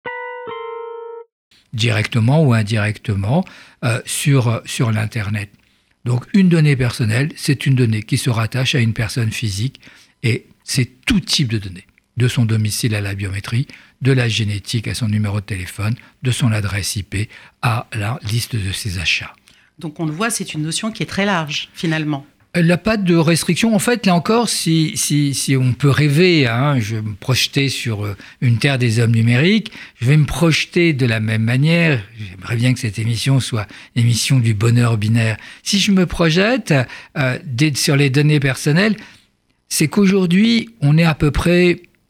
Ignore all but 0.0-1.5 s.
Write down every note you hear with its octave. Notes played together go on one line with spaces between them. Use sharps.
B4 A#5 B5
A4 A#4 C6